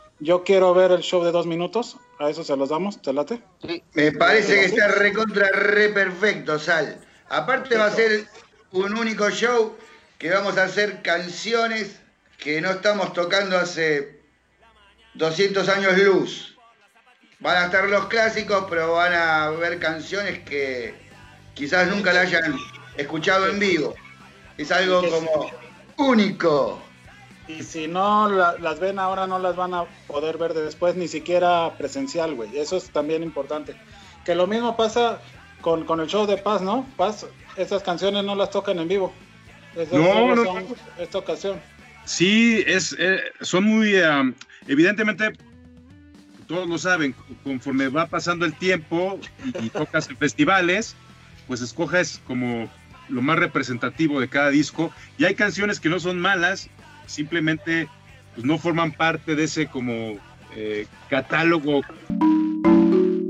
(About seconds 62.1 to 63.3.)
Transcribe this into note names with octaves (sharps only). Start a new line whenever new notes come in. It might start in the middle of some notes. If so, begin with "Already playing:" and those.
Already playing: F#3 A3 C#4
D#4
F#3 A3 C#4 E4
F#4